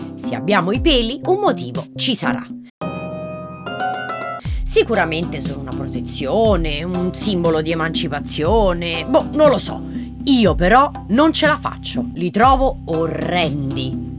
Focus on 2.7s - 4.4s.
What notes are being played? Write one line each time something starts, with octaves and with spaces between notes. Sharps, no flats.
F2 C3 D#3 F#3 B3 D#5
B2 G#3 C4 F5
F#5
F5
E5
F5